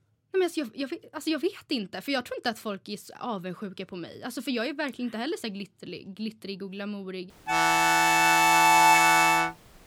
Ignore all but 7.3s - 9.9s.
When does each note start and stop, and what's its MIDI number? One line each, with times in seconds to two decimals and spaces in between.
7.48 9.46 52
7.48 9.46 78
7.48 9.46 81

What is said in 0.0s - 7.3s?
men alltså, jag, jag, vet- alltså jag vet inte, för jag tror inte att folk är så avundsjuka på mig. Alltså för jag är verkligen inte heller så glittrig, glittrig och glamourig.